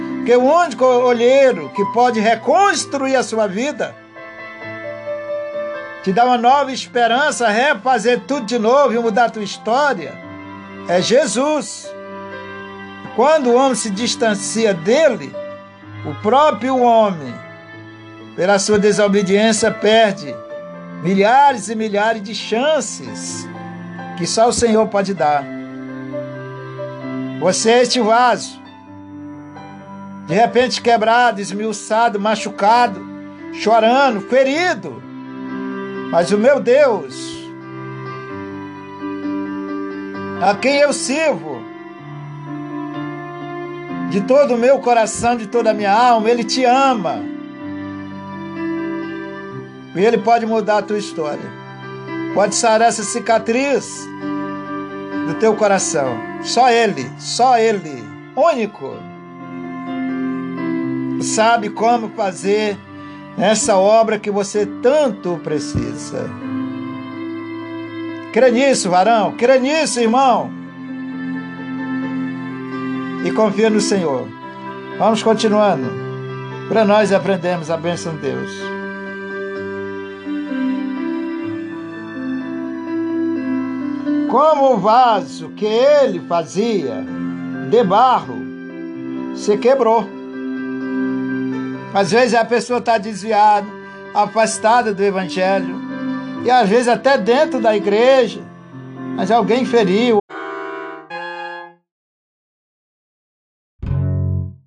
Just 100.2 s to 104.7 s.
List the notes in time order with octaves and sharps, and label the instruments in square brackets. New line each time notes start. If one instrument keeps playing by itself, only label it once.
[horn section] D#3 E4 F#4 G4
F3 G#5
[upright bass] F#2 C#3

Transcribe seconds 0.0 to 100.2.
Porque o único olheiro que pode reconstruir a sua vida, te dar uma nova esperança, refazer tudo de novo e mudar a tua história, é Jesus. Quando o homem se distancia dele, o próprio homem, pela sua desobediência, perde milhares e milhares de chances que só o Senhor pode dar. Você é este vaso, de repente quebrado, esmiuçado, machucado, chorando, ferido. Mas o meu Deus, a quem eu sirvo, de todo o meu coração, de toda a minha alma, Ele te ama. E Ele pode mudar a tua história. Pode sarar essa cicatriz do teu coração. Só Ele, só Ele, único, sabe como fazer essa obra que você tanto precisa. Crê nisso, varão, crê nisso, irmão. E confia no Senhor. Vamos continuando. Para nós aprendermos a bênção de Deus. Como o vaso que ele fazia de barro se quebrou. Às vezes a pessoa está desviada, afastada do Evangelho, e às vezes até dentro da igreja, mas alguém feriu.